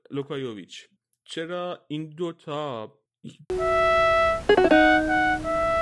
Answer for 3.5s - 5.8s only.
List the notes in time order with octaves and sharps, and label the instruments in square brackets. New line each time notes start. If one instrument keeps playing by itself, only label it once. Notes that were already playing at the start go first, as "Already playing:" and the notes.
Already playing: [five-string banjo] F#4
[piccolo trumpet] E5
[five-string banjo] G#4
F#4
E4
[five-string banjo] D#4 [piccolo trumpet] F#5
[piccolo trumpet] F#5
E5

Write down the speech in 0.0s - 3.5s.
لوکا یوویچ. چرا این دوتا